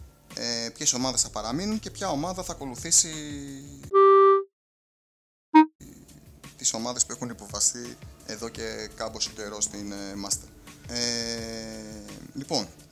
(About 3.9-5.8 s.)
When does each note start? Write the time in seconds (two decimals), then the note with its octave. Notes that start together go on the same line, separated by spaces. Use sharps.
3.94 G4
5.55 D#4